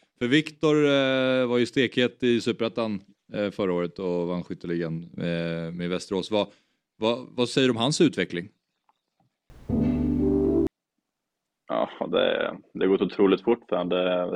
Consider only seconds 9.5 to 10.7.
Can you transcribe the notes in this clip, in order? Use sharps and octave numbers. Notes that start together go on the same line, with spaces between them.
D2 D3 G3 B3
D4
D4 G4
E4 A4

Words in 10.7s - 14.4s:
Ja, det, det gått otroligt fort för honom.